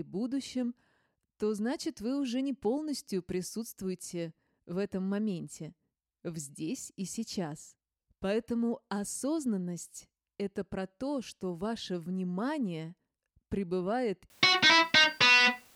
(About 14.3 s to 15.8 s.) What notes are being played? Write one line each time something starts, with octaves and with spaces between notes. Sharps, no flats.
F#4
D#4
E4
D#4
B3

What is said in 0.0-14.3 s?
будущем, то значит вы уже не полностью присутствуете в этом моменте, в здесь и сейчас. Поэтому осознанность– это про то, что ваше внимание пребывает